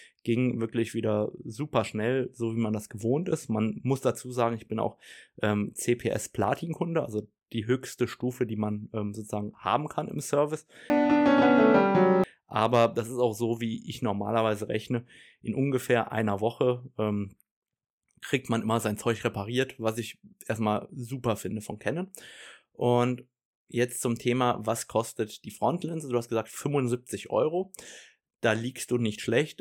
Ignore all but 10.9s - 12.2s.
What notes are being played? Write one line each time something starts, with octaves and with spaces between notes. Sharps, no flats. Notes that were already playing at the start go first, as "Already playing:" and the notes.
Already playing: B3 D4
D4
C#4
C#4
B3
A3
G3
F#3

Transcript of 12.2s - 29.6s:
Aber das ist auch so, wie ich normalerweise rechne. In ungefähr einer Woche ähm, kriegt man immer sein Zeug repariert, was ich erstmal super finde von Canon. Und jetzt zum Thema, was kostet die Frontlinse? Du hast gesagt 75 Euro. Da liegst du nicht schlecht.